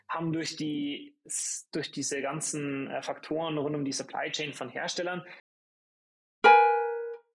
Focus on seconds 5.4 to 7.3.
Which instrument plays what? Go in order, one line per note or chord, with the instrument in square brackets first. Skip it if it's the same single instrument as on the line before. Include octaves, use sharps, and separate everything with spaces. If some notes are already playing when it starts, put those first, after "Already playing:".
[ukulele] A#4 B4 G#5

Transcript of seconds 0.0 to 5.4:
haben durch die durch diese ganzen äh, Faktoren rund um die Supply Chain von Herstellern